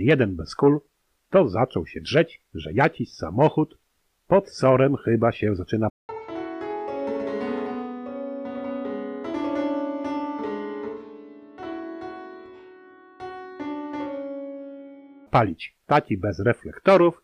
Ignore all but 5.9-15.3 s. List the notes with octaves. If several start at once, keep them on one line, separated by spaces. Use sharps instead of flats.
A4
E4
F#4
G#4
C#4
A3
A3
G#3
B3
A3
A3
B3
C#4
B3
C#4
B3
G#3
E4
D4
C#4
D4
D4
A3
G#3
A3
F#4
E4
F#4
F#4
D4
D4
C#4